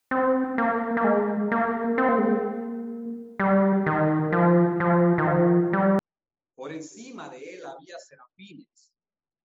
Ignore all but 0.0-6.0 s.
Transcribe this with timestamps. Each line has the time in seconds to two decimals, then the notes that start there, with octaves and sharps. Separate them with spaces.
0.11 C4
0.58 A#3
0.97 A#3
1.04 G#3
1.52 A#3
1.98 C4
2.09 A#3
2.18 G#3
2.28 A#3
3.40 G3
3.86 D#3
4.32 F3
4.80 F3
5.18 D#3
5.27 F3
5.73 G3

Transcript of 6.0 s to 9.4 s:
Por encima de él había serafines.